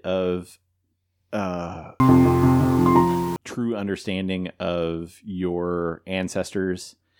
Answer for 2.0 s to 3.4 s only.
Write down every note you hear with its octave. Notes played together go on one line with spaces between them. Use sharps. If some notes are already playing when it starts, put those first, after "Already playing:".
Already playing: C3 C6
F2
F2
C3
C3
F3
C6
F3 A#5